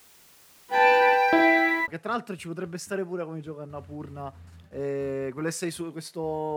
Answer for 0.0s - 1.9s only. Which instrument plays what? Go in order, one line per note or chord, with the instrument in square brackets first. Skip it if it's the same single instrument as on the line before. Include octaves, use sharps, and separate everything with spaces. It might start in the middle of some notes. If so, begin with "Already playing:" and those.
[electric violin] B4 A5 [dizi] G5
[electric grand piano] E4 [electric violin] B6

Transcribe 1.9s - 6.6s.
Che tra l'altro ci potrebbe stare pure come gioca Annapurna eh, su questo